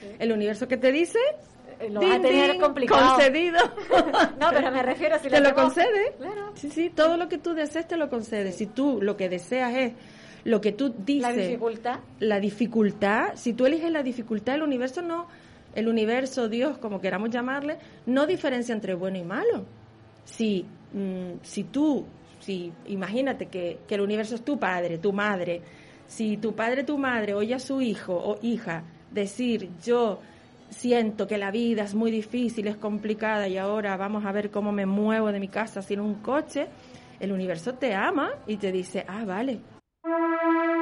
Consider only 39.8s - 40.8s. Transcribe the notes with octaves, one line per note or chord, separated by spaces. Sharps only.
E4